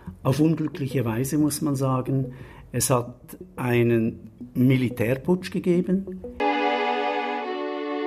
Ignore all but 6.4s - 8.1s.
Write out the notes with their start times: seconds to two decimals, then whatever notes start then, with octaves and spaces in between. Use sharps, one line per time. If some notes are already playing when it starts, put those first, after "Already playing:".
Already playing: B3 D4 G#4
6.55 F#5
7.46 D4 F#4 A4